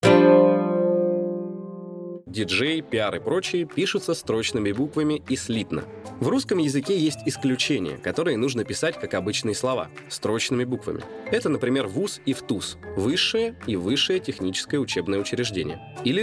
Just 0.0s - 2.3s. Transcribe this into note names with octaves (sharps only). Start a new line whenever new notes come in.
F3 G3 D4